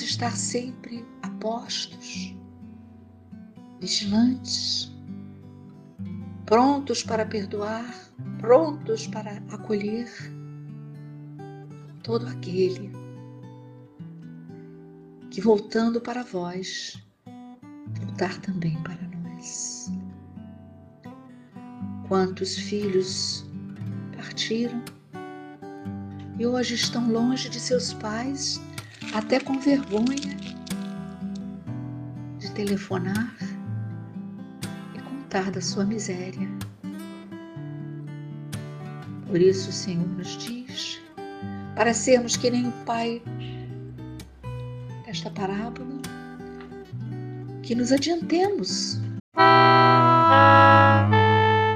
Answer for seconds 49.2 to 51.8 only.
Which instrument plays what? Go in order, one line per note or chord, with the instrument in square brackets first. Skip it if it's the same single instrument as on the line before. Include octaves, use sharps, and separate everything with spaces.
[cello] B2 [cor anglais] E4 [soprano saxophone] G4
[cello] G#2 [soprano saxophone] C#4
[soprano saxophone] A4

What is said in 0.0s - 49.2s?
estar sempre apostos, vigilantes, prontos para perdoar, prontos para acolher todo aquele que voltando para vós, voltar também para nós. Quantos filhos partiram e hoje estão longe de seus pais, até com vergonha de telefonar da sua miséria. Por isso o Senhor nos diz, para sermos que nem o Pai desta parábola, que nos adiantemos,